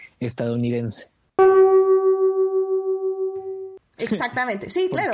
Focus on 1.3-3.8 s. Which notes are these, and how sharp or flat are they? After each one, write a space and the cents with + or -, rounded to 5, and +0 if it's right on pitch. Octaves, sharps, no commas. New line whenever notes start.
G4 -45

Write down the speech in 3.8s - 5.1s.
Exactamente, sí, claro.